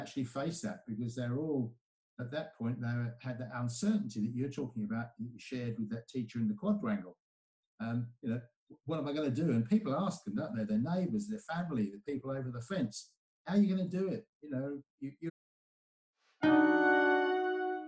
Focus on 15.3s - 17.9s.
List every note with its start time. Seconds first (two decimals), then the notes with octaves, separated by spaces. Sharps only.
16.43 D4 D#4 F#4 F#5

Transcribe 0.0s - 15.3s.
actually faced that because they're all at that point they had that uncertainty that you're talking about shared with that teacher in the quadrangle. Um, you know, what am I going to do? And people ask them, don't they? Their neighbours, their family, the people over the fence. How are you going to do it? You know, you,